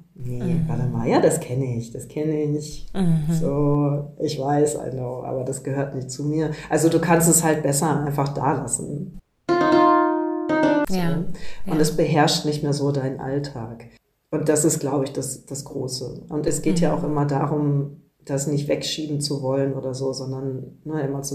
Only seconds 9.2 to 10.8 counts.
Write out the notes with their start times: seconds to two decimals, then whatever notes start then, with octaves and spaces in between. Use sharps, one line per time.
9.49 F4
9.61 D#4
9.72 F4
10.49 D#4
10.63 D4